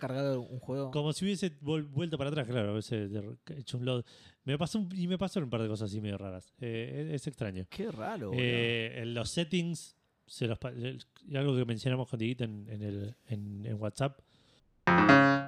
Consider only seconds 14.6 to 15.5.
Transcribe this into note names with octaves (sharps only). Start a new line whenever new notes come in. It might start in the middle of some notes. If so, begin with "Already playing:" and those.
F2
G#2
C#3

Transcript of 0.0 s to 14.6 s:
cargado un juego. Como si hubiese vuelto para atrás, claro, hubiese hecho un load. Me pasó un- y me pasaron un par de cosas así medio raras. Eh, es, es extraño. Qué raro. Eh, en los settings, se los, algo que mencionamos con Dieguito en, en, el, en, en WhatsApp,